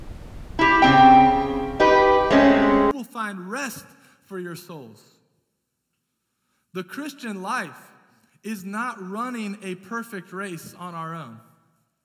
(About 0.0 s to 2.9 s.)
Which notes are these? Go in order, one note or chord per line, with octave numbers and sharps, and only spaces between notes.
E4 G4
C#3 C4 G5
D#4 G4 B4
G#3 A3 C4 C#4